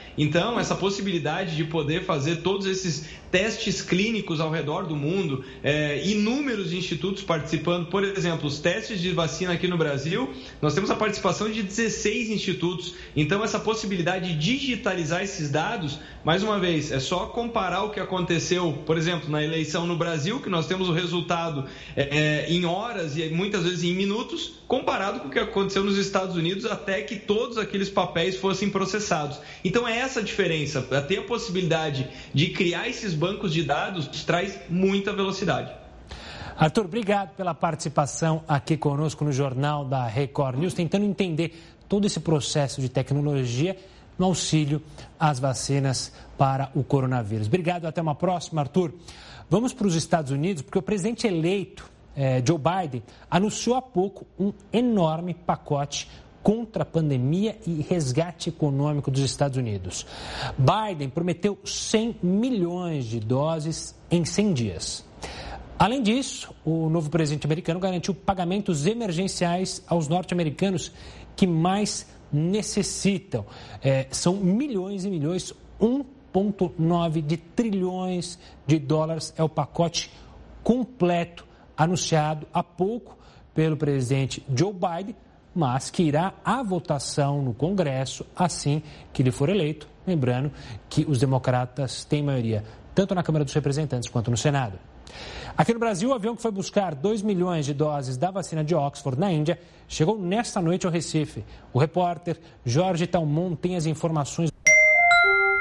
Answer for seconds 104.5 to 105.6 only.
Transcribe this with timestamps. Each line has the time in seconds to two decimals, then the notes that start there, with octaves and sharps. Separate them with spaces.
104.67 D#5 C7
104.95 F5
105.11 F6
105.24 G4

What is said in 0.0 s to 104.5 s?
Então, essa possibilidade de poder fazer todos esses testes clínicos ao redor do mundo, é, inúmeros institutos participando, por exemplo, os testes de vacina aqui no Brasil, nós temos a participação de 16 institutos. Então, essa possibilidade de digitalizar esses dados, mais uma vez, é só comparar o que aconteceu, por exemplo, na eleição no Brasil, que nós temos o resultado é, é em horas e muitas vezes em minutos, comparado com o que aconteceu nos Estados Unidos até que todos aqueles papéis fossem processados. Então, é essa a diferença. Ter a possibilidade de criar esses bancos de dados traz muita velocidade. Arthur, obrigado pela participação aqui conosco no Jornal da Record News, tentando entender todo esse processo de tecnologia no auxílio às vacinas para o coronavírus. Obrigado, até uma próxima, Arthur. Vamos para os Estados Unidos, porque o presidente eleito, eh, Joe Biden, anunciou há pouco um enorme pacote contra a pandemia e resgate econômico dos Estados Unidos. Biden prometeu 100 milhões de doses em 100 dias. Além disso, o novo presidente americano garantiu pagamentos emergenciais aos norte-americanos que mais necessitam. É, são milhões e milhões, 1,9 de trilhões de dólares é o pacote completo anunciado há pouco pelo presidente Joe Biden mas que irá à votação no Congresso assim que ele for eleito. Lembrando que os democratas têm maioria tanto na Câmara dos Representantes quanto no Senado. Aqui no Brasil, o avião que foi buscar 2 milhões de doses da vacina de Oxford na Índia chegou nesta noite ao Recife. O repórter Jorge Talmon tem as informações.